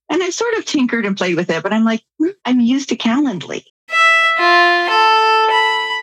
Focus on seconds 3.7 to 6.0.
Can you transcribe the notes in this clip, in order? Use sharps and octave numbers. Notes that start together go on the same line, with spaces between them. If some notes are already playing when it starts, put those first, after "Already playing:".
E5
F4
A4
B5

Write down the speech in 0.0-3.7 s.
And I sort of tinkered and played with it, but I'm like, hmm, I'm used to Calendly.